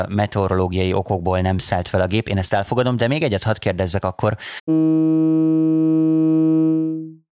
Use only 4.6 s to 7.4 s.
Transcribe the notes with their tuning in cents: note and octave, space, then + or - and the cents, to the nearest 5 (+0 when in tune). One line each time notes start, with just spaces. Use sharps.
D#3 +40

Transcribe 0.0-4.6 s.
meteorológiai okokból nem szállt fel a gép. Én ezt elfogadom, de még egyet hadd kérdezzek akkor,